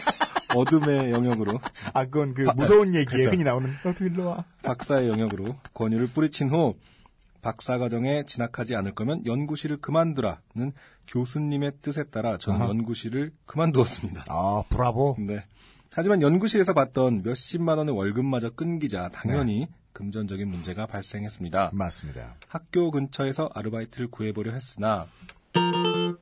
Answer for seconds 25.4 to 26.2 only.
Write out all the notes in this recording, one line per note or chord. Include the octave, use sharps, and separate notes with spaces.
F3 A#4
F3 A#4
A4
F3